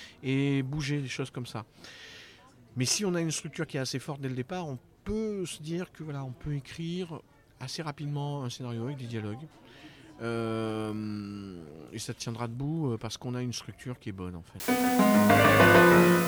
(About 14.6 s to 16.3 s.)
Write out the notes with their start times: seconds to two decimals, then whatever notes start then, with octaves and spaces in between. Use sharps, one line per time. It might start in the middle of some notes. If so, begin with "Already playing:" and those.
14.68 B3
14.84 B3
14.99 G#3
15.14 G#2
15.29 G#1 F5
15.39 D5
15.44 G#1 C#5
15.60 F3 B4
15.75 F3 B4
15.91 F#1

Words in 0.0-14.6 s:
et bouger les choses comme ça. Mais si on a une structure qui est assez forte dès le départ, on peut se dire que voilà, on peut écrire assez rapidement un scénario avec des dialogues. Euh, et ça tiendra debout parce qu'on a une structure qui est bonne en fait,